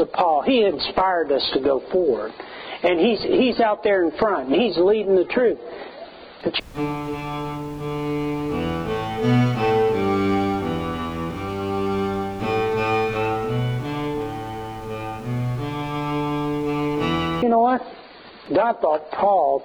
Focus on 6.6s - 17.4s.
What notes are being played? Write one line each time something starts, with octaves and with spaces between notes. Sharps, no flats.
D3
D3
D3
E2 E3
A2 A3
B2 B3
A2 A3
G2 G3
E2 E3
G2 G3
A2 A3
A2 A3
A2
B2
D3
A2
A2
B2
D3
D3
E2 E3